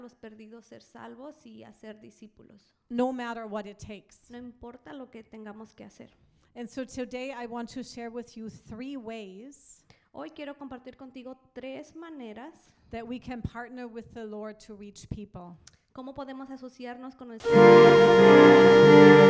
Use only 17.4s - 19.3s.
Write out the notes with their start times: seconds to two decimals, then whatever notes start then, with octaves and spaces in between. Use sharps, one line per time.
17.50 D3 G3 A#3 F4 A#4
18.16 C3 G3 D4 F4 G#4
18.82 D3 G3 D4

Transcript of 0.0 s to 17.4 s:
los perdidos ser salvos y hacer discípulos. no matter what it takes. No importa lo que tengamos que hacer. And so today I want to share with you three ways Hoy quiero compartir contigo tres maneras that we can partner with the Lord to reach people. cómo podemos asociarnos con el